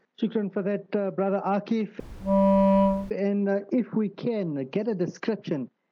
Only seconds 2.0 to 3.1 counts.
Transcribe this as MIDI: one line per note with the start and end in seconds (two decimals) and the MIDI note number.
2.23 3.08 55